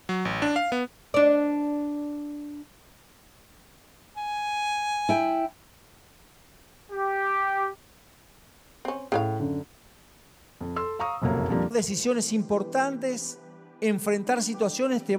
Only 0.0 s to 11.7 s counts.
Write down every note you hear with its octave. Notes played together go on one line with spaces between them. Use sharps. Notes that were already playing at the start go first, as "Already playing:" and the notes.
F#3
A1
D4
F5
B3
D4 D5
G#5
E4 G5
G4
C4 C#4
A2 C#3 C#4 F5
F#2 D3
F2
A4 C6 E6
F5 A#5 C#6 D#6
F#1 C2 F2 F#3 A#3 C#5
F2 D3 F3 G3 A#3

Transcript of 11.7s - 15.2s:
decisiones importantes, enfrentar situaciones, te